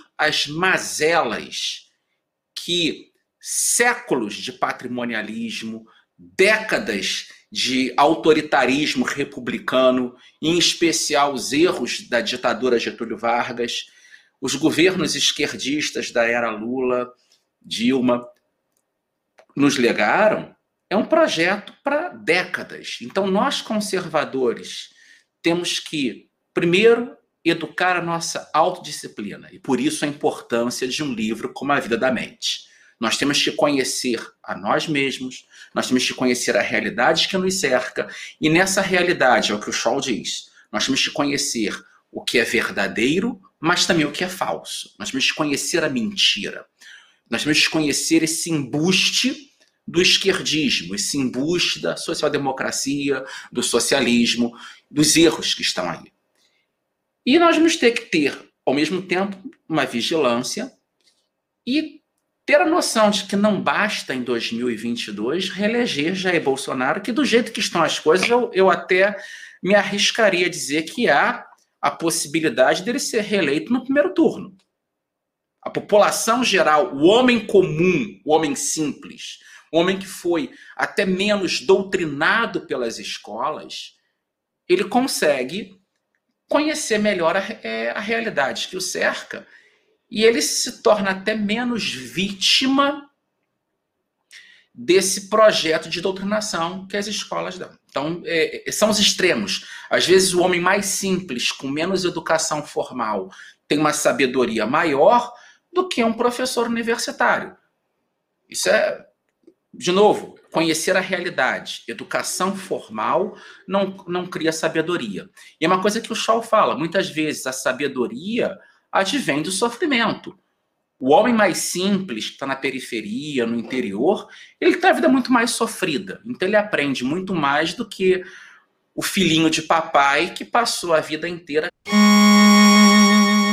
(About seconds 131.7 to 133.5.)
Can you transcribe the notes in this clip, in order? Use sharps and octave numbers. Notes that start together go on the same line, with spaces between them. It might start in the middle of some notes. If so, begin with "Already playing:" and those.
G#3 C#6 A#6